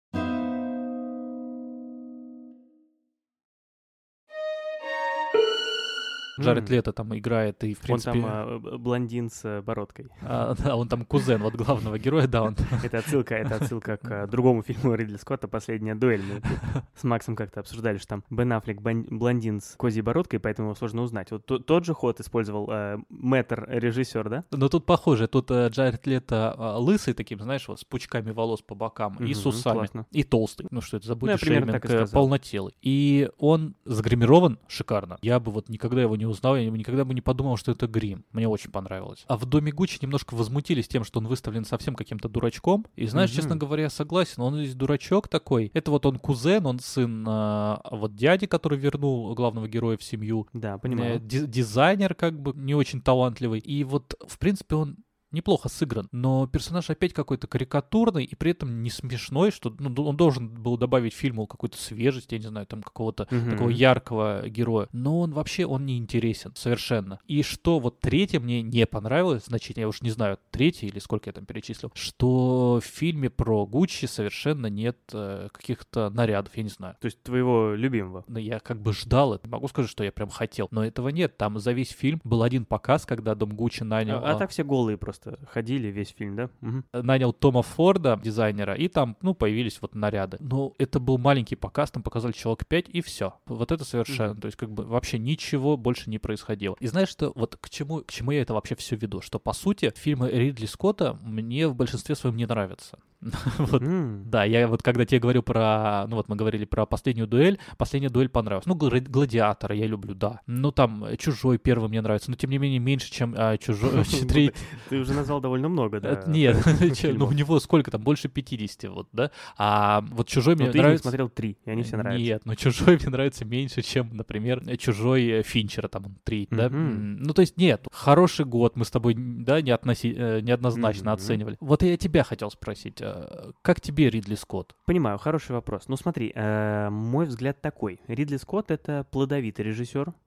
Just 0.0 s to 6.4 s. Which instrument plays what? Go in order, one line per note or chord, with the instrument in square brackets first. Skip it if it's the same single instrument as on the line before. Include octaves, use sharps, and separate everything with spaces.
[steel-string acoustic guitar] B3 D#4 C5 E5 F5
[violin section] D#5
D#4 C#5 A#5
[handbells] A4 A#4 [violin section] F6 F#6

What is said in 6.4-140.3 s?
Джаред Лето там играет, и, в Он принципе... там а, блондин с э, бородкой. а, да, он там кузен вот главного героя, да, он Это отсылка, это отсылка к другому фильму Ридли Скотта «Последняя дуэль». Мы с Максом как-то обсуждали, что там Бен Аффлек блондин с козьей бородкой, поэтому его сложно узнать. Вот то- тот же ход использовал э, мэтр режиссер, да? Но тут похоже, тут э, Джаред Лето а, лысый таким, знаешь, вот с пучками волос по бокам и с усами. классно. И толстый. Ну что это за Ну, бодишейминг, э, сказал. полнотелый. И он загримирован шикарно. Я бы вот никогда его не узнал, я никогда бы не подумал, что это грим. Мне очень понравилось. А в Доме Гуччи немножко возмутились тем, что он выставлен совсем каким-то дурачком. И знаешь, Мгм. честно говоря, я согласен, он здесь дурачок такой. Это вот он кузен, он сын а, вот дяди, который вернул главного героя в семью. Да, Э, понимаю. ди- дизайнер как бы не очень талантливый. И вот, в принципе, он неплохо сыгран, но персонаж опять какой-то карикатурный и при этом не смешной, что ну, он должен был добавить фильму какую-то свежесть, я не знаю, там какого-то Мгм. такого яркого героя, но он вообще, он не интересен совершенно. И что вот третье мне не понравилось, значительно, я уж не знаю, третье или сколько я там перечислил, что в фильме про Гуччи совершенно нет э, каких-то нарядов, я не знаю. То есть твоего любимого. Но я как бы ждал это. Могу сказать, что я прям хотел. Но этого нет. Там за весь фильм был один показ, когда Дом Гуччи нанял, А, а а, так все голые просто ходили весь фильм, да? Мгм. нанял Тома Форда, дизайнера, и там, ну, появились вот наряды. Но это был маленький показ, там показали человек 5, и все. Вот это совершенно. То есть, как бы вообще ничего больше не происходило. И знаешь, что вот к чему, к чему я это вообще все веду? Что, по сути, фильмы Ридли Скотта мне в большинстве своем не нравятся. Вот М. Да, я вот когда тебе говорю про, ну вот мы говорили про последнюю дуэль, последняя дуэль понравилась. Ну, гла- гладиатора я люблю, да. Ну там э, чужой первый мне нравится, но тем не менее меньше, чем а, чужой. три- Ты уже назвал довольно много, да? Э, Нет, ну у него сколько там, больше 50, вот, да. А вот чужой Но мне ты нравится. смотрел три, и они все нравятся. Нет, но чужой мне нравится меньше, чем, например, э, чужой э, Финчера, там, три, да. Ну, то есть, нет, хороший год мы с тобой, да, не относи- э, неоднозначно оценивали. Вот я тебя хотел спросить, э, как тебе Ридли Скотт? Понимаю, хороший вопрос. Ну смотри, э, мой взгляд такой. Ридли Скотт— это плодовитый режиссер.